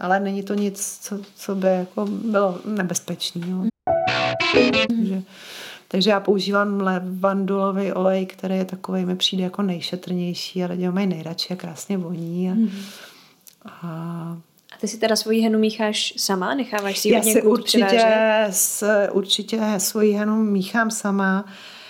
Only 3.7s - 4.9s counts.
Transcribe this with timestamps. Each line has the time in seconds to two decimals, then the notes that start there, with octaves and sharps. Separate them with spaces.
3.87 E5 F#5
4.08 B1
4.41 E4 F4
4.54 B1 B3 C#4 G#4 D#5
4.74 A3 C5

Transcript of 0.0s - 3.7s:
ale není to nic, co, co by jako bylo nebezpečný, jo, mm.